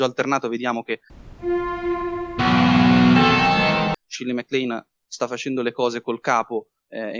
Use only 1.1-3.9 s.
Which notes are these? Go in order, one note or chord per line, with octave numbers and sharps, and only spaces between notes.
F4
B1 E2 G#2 B3 F#4 F5
D#3 C4 A4
E3 G#3